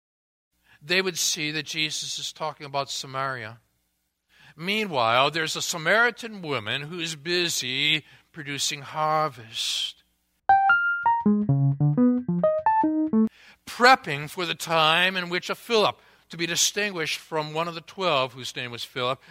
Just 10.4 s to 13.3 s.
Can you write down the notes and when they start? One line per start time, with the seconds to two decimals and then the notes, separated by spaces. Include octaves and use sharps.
10.49 G5
10.69 F6
11.06 A#5
11.26 G#3
11.49 C#3
11.80 D3
11.98 B3
12.29 F3
12.44 D#5
12.66 A5
12.84 D#4
13.13 A3